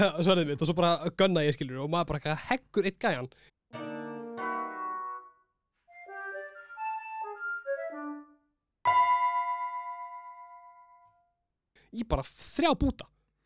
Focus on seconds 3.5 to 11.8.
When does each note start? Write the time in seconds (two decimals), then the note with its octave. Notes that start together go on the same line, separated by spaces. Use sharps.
3.73 D3 A#3 D#4 D5
4.37 G3 D#4 F#4 B4 E5
5.88 F5
6.07 G4
6.33 D5
6.54 F6
6.77 A5
6.97 A5
7.23 G#4
7.35 F6
7.65 C#5
7.77 E5
7.90 D4
8.85 F5 B5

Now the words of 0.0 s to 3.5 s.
sverðið mitt og svo bara gunna ég skilur og maður bara eitthvað heggur eitt gæjan